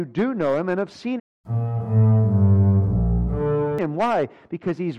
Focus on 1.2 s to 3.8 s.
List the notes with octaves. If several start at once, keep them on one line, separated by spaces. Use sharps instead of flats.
A#2
A2
G2
A#1
D3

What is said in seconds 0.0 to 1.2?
do know him and have seen